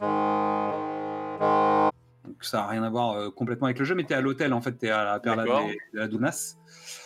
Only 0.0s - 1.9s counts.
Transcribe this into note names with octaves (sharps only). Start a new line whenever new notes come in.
G#2 D#3 G#3
G#2 D#3 G#3
G#2 D#3 G#3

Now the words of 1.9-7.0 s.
Donc ça a rien à voir euh, complètement avec le jeu, mais t'es à l'hôtel en fait, t'es à la Perla de, de la Dounas.